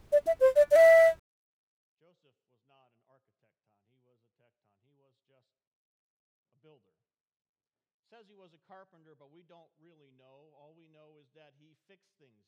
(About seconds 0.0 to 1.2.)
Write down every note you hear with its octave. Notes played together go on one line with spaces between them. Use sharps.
D5
E5
C5
D5
D5
E5